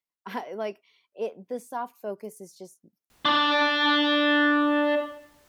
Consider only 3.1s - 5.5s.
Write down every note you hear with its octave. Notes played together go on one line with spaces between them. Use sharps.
D4 D5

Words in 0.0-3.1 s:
I, like it the soft focus is just